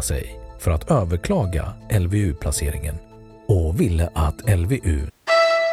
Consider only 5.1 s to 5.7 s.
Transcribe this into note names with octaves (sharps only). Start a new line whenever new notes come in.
E5